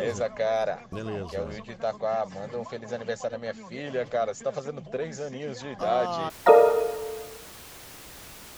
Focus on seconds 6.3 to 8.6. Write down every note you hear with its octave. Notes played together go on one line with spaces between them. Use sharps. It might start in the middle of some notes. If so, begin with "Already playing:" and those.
A4 A#4 D5 D#5 F5 A#5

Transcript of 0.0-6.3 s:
Beleza, cara. Beleza. Aqui é o Will de Itaquá. Manda um feliz aniversário à minha filha, cara. Você tá fazendo três aninhos de idade.